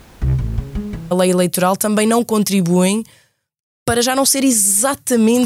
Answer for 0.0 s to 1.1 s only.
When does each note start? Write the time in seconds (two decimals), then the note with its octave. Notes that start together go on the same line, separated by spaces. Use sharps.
0.22 C2
0.38 A1
0.58 C#3
0.75 G#3
0.93 E3